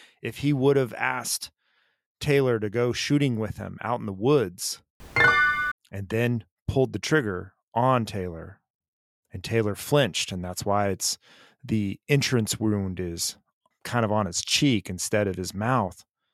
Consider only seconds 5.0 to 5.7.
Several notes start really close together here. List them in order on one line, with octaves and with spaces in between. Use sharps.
C7 A6 F#6 D6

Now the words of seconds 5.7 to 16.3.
and then pulled the trigger on Taylor. And Taylor flinched, and that's why it's the entrance wound is kind of on his cheek instead of his mouth.